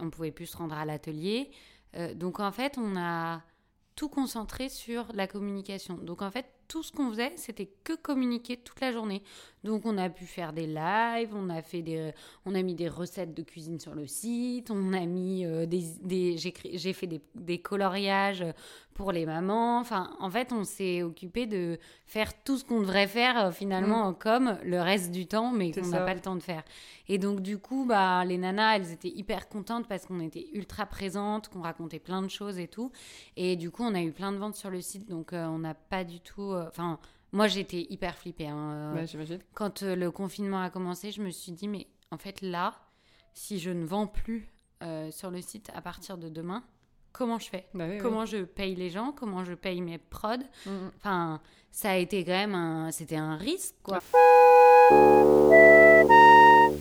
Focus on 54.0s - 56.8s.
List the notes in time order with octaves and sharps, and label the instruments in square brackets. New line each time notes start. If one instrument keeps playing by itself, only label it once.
[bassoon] B4 [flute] G#5
[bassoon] D2
[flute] E5
[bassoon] D2 [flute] A#5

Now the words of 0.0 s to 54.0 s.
on pouvait plus se rendre à l'atelier. Euh, donc, en fait, on a tout concentré sur la communication. Donc, en fait, tout ce qu'on faisait, c'était que communiquer toute la journée. Donc, on a pu faire des lives, on a fait des, on a mis des recettes de cuisine sur le site, on a mis euh, des, des j'ai fait des, des coloriages pour les mamans. Enfin, en fait, on s'est occupé de faire tout ce qu'on devrait faire euh, finalement comme le reste du temps, mais Mm. Qu'on n'a pas le temps de faire. Et donc, du coup, bah, les nanas, elles étaient hyper contentes parce qu'on était ultra présentes, qu'on racontait plein de choses et tout. Et du coup, on a eu plein de ventes sur le site, donc euh, on n'a pas du tout. Euh, Enfin, moi, j'étais hyper flippée. hein, euh, Ouais, j'imagine. quand euh, le confinement a commencé, je me suis dit, mais en fait, là, si je ne vends plus euh, sur le site à partir de demain, comment je fais? Bah oui, oui. Comment je paye les gens? Comment je paye mes prods? Mm, mm. Enfin, ça a été quand même un, c'était un risque, quoi.